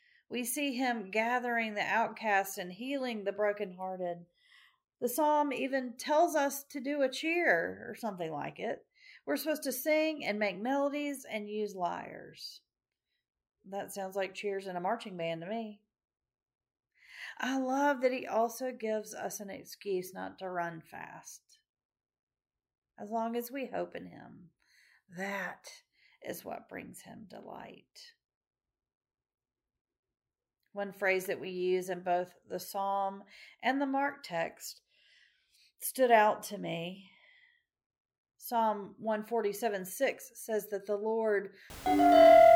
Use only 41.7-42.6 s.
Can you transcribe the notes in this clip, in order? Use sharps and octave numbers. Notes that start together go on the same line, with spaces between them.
D4 G4 F#5
F5
E5
F5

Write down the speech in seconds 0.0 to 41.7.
We see him gathering the outcasts and healing the brokenhearted. The psalm even tells us to do a cheer or something like it. We're supposed to sing and make melodies and use lyres. That sounds like cheers in a marching band to me. I love that he also gives us an excuse not to run fast. As long as we hope in him, that is what brings him delight. One phrase that we use in both the psalm and the Mark text stood out to me. Psalm 147 6 says that the Lord